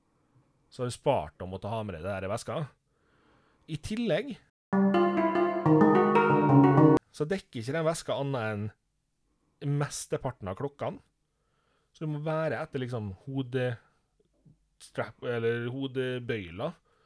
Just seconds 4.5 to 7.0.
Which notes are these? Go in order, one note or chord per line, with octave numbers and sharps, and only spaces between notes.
G3
F4
E4
F4
D#3
G#3
F#4
A#4
D3
C#3
F#4
D#3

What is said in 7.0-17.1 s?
så dekker ikke den veska annet enn mesteparten av klokkene. Så det må være etter liksom hodestrap, eller hodebøyler